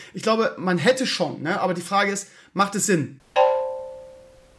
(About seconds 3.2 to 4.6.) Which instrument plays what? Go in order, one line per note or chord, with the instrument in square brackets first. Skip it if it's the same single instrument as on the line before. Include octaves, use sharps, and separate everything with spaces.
[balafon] C5 D5 G5 A5 B5 C6